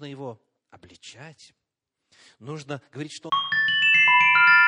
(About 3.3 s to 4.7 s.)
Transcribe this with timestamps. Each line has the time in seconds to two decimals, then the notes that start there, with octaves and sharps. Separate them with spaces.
3.32 C#6
3.52 A6
3.68 F#7
3.82 E7
3.94 C7
4.08 B5
4.21 D7
4.35 F6
4.47 A6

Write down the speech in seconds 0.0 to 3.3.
его обличать, Нужно говорить, что